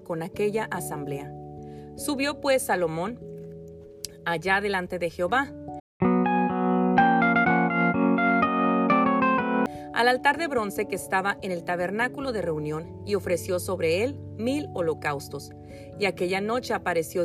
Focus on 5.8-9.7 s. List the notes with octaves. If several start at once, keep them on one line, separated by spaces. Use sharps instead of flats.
F#3 B3
G#5
F#3 B3
F3 A#3 C#4 G5
F5
F5
F3 A#3 C#4 F#5
F5
F#3 A#3 C#4
F5
F#3 A#3 C#4 D#5
F#3 A3 C4 D5
C#5
C5
F#3 A3 C4 B4